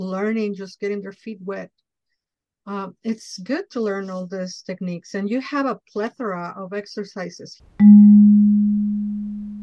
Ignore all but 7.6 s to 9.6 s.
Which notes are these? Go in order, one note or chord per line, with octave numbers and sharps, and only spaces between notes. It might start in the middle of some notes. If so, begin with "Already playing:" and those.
G#3